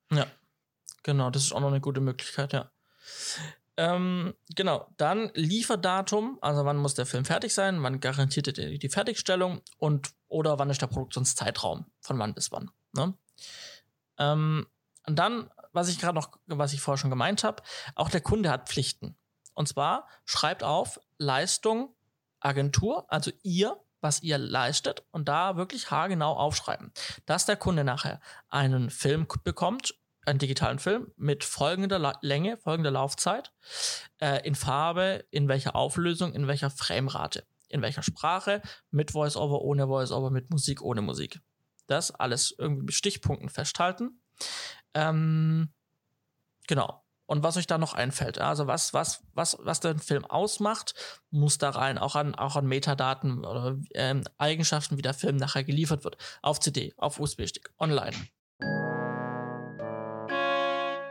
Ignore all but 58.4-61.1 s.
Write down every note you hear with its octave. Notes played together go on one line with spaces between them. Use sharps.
B2 D#3 G#3 C#4 G#6
A2 D5
C#4 F4 G#6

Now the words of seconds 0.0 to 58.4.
Ja, genau, das ist auch noch eine gute Möglichkeit, ja. Ähm, genau, dann Lieferdatum, also wann muss der Film fertig sein, wann garantiert er die Fertigstellung und oder wann ist der Produktionszeitraum, von wann bis wann. Ne? Ähm, und dann, was ich gerade noch, was ich vorher schon gemeint habe, auch der Kunde hat Pflichten. Und zwar schreibt auf Leistung, Agentur, also ihr, was ihr leistet und da wirklich haargenau aufschreiben, dass der Kunde nachher einen Film bekommt einen digitalen Film mit folgender La Länge, folgender Laufzeit, äh, in Farbe, in welcher Auflösung, in welcher Framerate, in welcher Sprache, mit Voice-Over, ohne Voice-Over, mit Musik, ohne Musik. Das alles irgendwie mit Stichpunkten festhalten. Ähm, genau. Und was euch da noch einfällt, also was, was, was, was den Film ausmacht, muss da rein, auch an, auch an Metadaten oder ähm, Eigenschaften, wie der Film nachher geliefert wird. Auf CD, auf USB-Stick, online